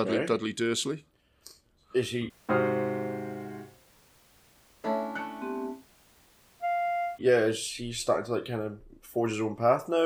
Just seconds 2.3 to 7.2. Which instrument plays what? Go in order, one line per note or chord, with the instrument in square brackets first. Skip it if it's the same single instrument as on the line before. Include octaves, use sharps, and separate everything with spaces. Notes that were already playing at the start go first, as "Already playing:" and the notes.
[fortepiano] G#2 C3 F#4 C5 D#6 F6
[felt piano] A3 C#5 E5 [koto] C#4 D4 E4
[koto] A3 [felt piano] F#6 C#7
[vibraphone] B3 C4 G4
[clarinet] F5